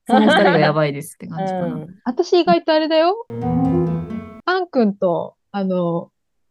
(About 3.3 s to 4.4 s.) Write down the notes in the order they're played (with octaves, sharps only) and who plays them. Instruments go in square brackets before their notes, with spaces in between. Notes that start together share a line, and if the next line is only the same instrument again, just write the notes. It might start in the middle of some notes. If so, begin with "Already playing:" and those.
Already playing: [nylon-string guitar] A#2
[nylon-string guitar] E2 [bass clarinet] B3
[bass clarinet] C4
[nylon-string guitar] E2
[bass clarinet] F4
[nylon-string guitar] A3
A3